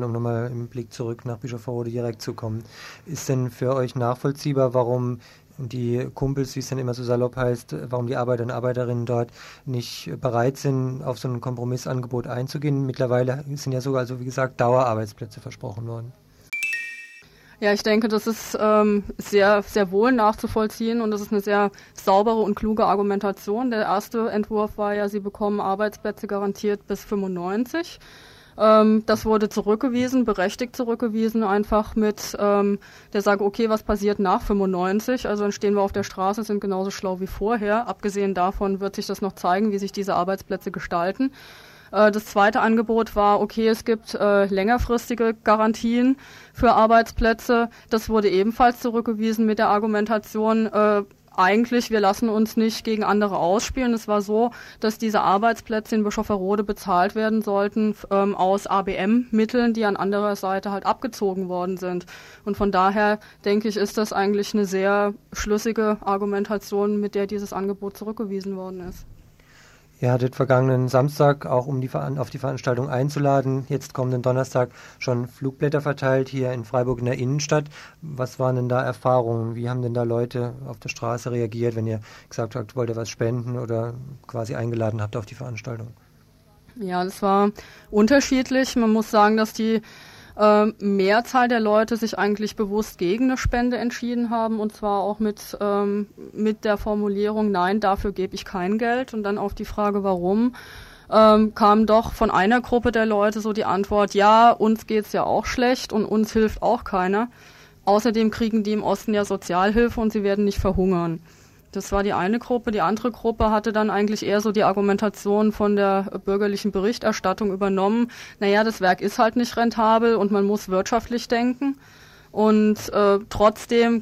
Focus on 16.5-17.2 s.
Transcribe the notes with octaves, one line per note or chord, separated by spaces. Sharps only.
D7
E7
A#6